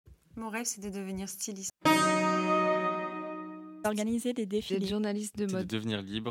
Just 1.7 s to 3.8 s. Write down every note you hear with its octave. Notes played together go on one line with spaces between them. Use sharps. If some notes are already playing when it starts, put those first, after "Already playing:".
F#3 D#4 D#5